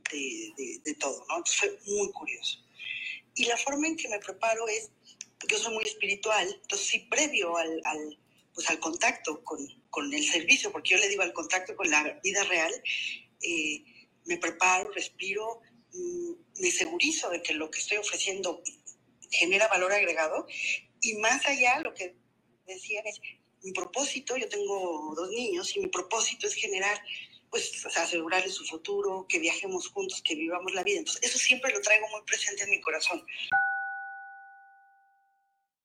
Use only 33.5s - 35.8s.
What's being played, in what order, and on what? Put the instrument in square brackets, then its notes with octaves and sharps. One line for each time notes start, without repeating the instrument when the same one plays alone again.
[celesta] G5 F#6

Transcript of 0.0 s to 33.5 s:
de, de, todo, ¿no? Entonces fue muy curioso. Y la forma en que me preparo es, yo soy muy espiritual, entonces sí, previo al, al pues al contacto con, con, el servicio, porque yo le digo al contacto con la vida real, eh, me preparo, respiro, mm, me segurizo de que lo que estoy ofreciendo genera valor agregado. Y más allá, lo que decían es, mi propósito, yo tengo dos niños y mi propósito es generar, pues, asegurarles su futuro, que viajemos juntos, que vivamos la vida. Entonces, eso siempre lo traigo muy presente en mi corazón.